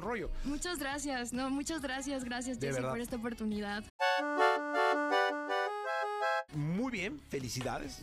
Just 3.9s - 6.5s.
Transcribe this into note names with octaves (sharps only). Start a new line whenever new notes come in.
C#5 F#5 A5
D4
F#4 A4 D5 F5
D4
F#4 A4 D5 F5
D4
G4 B4 D5 F#5
D4
G4 B4 D5 F#5
G#4
C5 E5 G#5
G#4
C5 E5 G#5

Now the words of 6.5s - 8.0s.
Muy bien, felicidades.